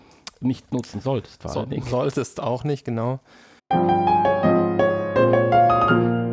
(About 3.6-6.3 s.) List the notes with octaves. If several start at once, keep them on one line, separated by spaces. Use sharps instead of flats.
G2 F3 C4 G5
G5
G#5
C#5
G#2 F3 C4 D#5
C#5
A#2 G#3 C4 C5
C#5
F5
D#6
D#6
A#2 F3 A#3 F6